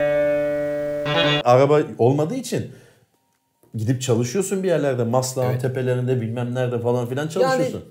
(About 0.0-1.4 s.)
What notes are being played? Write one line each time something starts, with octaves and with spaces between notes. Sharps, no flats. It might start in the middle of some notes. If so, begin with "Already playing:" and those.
Already playing: D3
D3
E3
D3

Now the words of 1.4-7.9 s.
Araba olmadığı için gidip çalışıyorsun bir yerlerde. Maslak'ın tepelerinde bilmem nerede falan filan Yani çalışıyorsun.